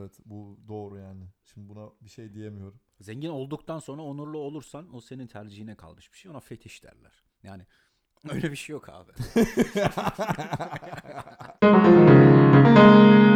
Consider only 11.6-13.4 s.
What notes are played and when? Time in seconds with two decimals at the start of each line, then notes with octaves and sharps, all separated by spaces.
11.62 G#3
11.73 F#3
11.84 F3
11.96 D#3
12.07 C#3
12.53 C#3
12.65 A#3
12.76 G#3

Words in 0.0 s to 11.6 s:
evet bu doğru yani. Şimdi buna bir şey diyemiyorum. Zengin olduktan sonra onurlu olursan o senin tercihine kalmış bir şey. Ona fetiş derler. Yani öyle bir şey yok abi.